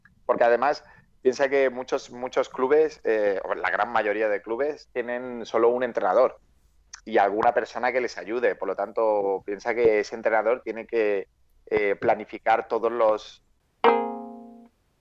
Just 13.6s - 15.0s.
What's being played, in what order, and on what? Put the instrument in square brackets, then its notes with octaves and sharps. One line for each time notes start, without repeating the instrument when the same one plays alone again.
[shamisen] A#3 C4 G#4